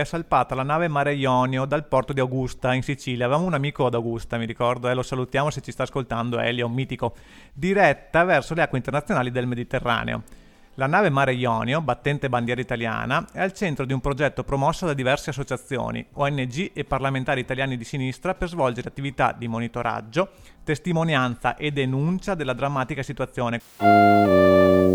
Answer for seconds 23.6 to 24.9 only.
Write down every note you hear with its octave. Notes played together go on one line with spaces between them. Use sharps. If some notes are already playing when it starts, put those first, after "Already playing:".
G#2 F5
F#2 D5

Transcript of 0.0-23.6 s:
salpata la nave Mare Ionio dal porto di Augusta in Sicilia. Avevamo un amico ad Augusta, mi ricordo, e lo salutiamo se ci sta ascoltando, Elio, un mitico, diretta verso le acque internazionali del Mediterraneo. La nave Mare Ionio, battente bandiera italiana, è al centro di un progetto promosso da diverse associazioni, ONG e parlamentari italiani di sinistra per svolgere attività di monitoraggio, testimonianza e denuncia della drammatica situazione,